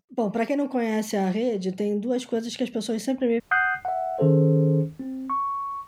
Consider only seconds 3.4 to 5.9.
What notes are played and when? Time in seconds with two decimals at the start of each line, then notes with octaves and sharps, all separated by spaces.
3.51 F#5 D#6 F#6 G6 C7
3.85 E5 F#5
4.18 D#3 C#4 G#4 A4 C5
4.99 C4
5.30 C#6